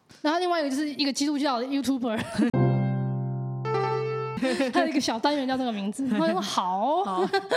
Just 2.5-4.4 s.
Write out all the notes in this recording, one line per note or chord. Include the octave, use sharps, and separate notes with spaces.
C3 G3 F4 C5
A4
G4
A4